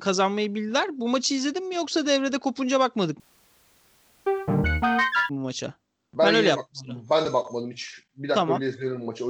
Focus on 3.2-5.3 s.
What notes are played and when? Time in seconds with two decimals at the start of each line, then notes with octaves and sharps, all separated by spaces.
4.26 G4
4.48 A#2 D3 D#3 G3
4.63 D#2 F#6 C#7
4.82 A#3 F#5 D#6 G6
4.98 C6 G6 A#6 C#7
5.12 B5 F6 G#6 A6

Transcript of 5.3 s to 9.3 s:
mı maça? Ben, ben öyle yaptım. Ben de bakmadım hiç. Bir dakika tamam. izleyelim maçı.